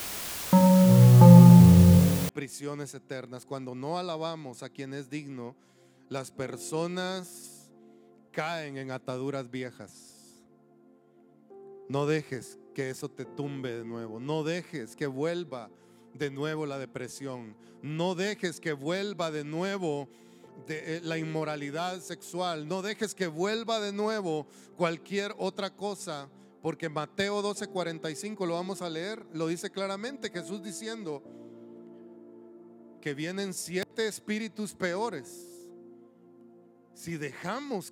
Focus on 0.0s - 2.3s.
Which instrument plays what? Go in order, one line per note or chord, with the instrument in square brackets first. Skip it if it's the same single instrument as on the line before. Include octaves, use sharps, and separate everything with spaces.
[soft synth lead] F#3
[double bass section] B2
[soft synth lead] F3
[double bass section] F#2
F#1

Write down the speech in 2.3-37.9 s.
prisiones eternas. Cuando no alabamos a quien es digno, las personas caen en ataduras viejas. No dejes que eso te tumbe de nuevo. No dejes que vuelva de nuevo la depresión. No dejes que vuelva de nuevo eh, la inmoralidad sexual. No dejes que vuelva de nuevo cualquier otra cosa porque Mateo 12:45 lo vamos a leer, lo dice claramente Jesús diciendo que vienen siete espíritus peores. Si dejamos